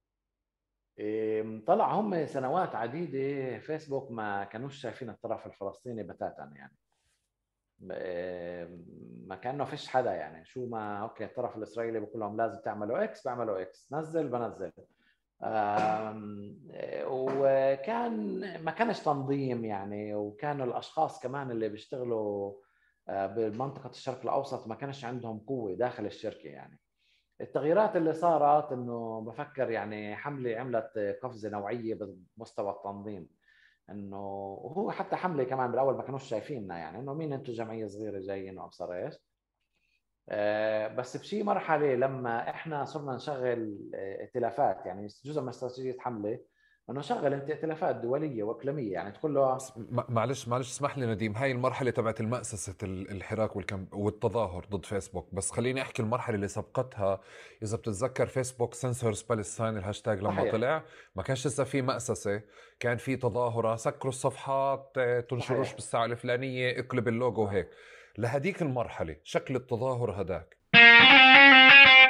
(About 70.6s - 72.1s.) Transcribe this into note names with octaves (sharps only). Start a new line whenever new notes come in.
A#3
C4
C#4
C4
C#4
C4
C#4
C4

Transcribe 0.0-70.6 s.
إيه، طلع هم سنوات عديدة فيسبوك ما كانوش شايفين الطرف الفلسطيني بتاتا يعني. ما كانه فيش حدا يعني. شو ما أوكي الطرف الإسرائيلي بقول لهم لازم تعملوا X بعملوا X. نزل بنزل. وكان ما كانش تنظيم يعني وكان الأشخاص كمان اللي بيشتغلوا آه، بمنطقه الشرق الأوسط ما كانش عندهم قوة داخل الشركة يعني. التغييرات اللي صارت إنه بفكر يعني حملة عملت قفزة نوعية بمستوى التنظيم. إنه وهو حتى حملة كمان بالأول ما كانوش شايفيننا يعني إنه مين أنتم جمعية صغيرة جايين وأبصر إيش. آه، بس بشي مرحلة لما إحنا صرنا نشغل آه، ائتلافات يعني جزء من استراتيجية حملة إنه شغل انت ائتلافات دولية وإقليمية يعني تقول له معلش معلش اسمح لي نديم. هاي المرحلة تبعت المأسسة الحراك والكم والتظاهر ضد فيسبوك. بس خليني أحكي المرحلة اللي سبقتها. إذا بتتذكر فيسبوك سنسورز بالستاين الهاشتاج لما صحيح. طلع ما كانش لسه في مأسسة. كان في تظاهرة سكروا الصفحات آه، تنشروش بالساعة الفلانية اقلب اللوجو هيك. لهديك المرحلة شكل التظاهر هداك.